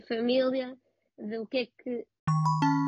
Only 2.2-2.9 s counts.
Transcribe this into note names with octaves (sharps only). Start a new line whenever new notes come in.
D#3 C#6
B5
C#4 A5